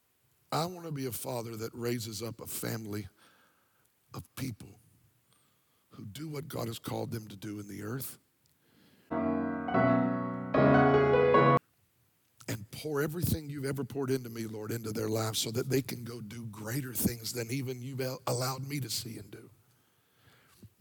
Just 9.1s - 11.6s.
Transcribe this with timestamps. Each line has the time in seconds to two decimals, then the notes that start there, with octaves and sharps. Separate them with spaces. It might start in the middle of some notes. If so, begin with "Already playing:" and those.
Already playing: F#2 D#3 A#3 C#4 E5
9.68 F#5
9.74 B2 F#3 C#4 E5
10.54 E2 C#3 G#3 C#4 D#5
10.74 F#5
10.94 G#4
11.13 B4
11.34 C#3 E3 G#3 B3 C#5